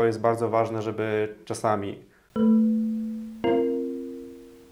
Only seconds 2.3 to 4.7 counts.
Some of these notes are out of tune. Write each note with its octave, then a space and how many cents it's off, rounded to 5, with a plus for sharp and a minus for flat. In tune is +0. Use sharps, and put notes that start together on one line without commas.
A3 +10 B4 +0
C4 +15 F4 -35 A#4 -5